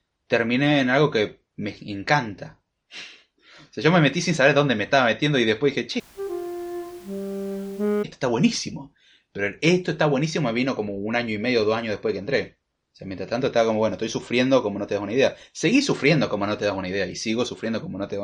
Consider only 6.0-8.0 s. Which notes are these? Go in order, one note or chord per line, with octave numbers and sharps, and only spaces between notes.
G4
F4
G3
G#3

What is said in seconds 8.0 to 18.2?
esto está buenísimo. Pero esto está buenísimo me vino como un año y medio, dos años después que entré. Sea, mientras tanto estaba como, bueno, estoy sufriendo como no te das una idea. Seguí sufriendo como no te das una idea y sigo sufriendo como no te das